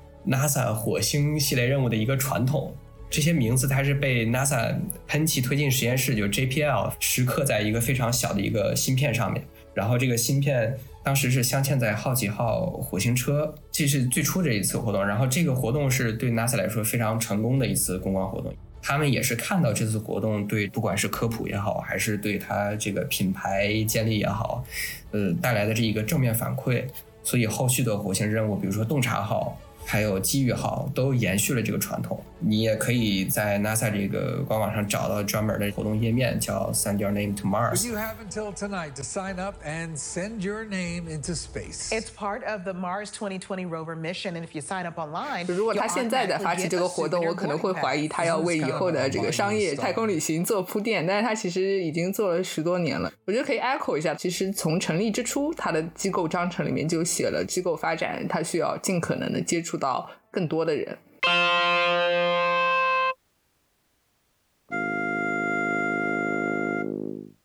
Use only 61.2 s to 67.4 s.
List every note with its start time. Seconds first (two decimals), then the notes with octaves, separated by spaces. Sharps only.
61.24 C5 F5
64.71 G#1 F5